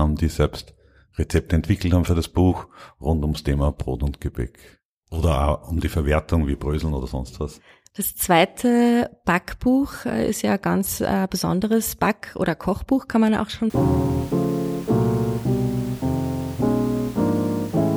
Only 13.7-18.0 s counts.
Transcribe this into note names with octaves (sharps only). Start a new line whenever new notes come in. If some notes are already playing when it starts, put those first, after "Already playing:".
E1 D#2 C#3 F#3
C#3 F3 A3
C2 A#2 F#3 A3
C2 B2 G3
F2 C3 D#3
B1 B2 G#3 C#4
G#2 F3 A#3 D4 F4
A2 E3 G#3 C#4 E4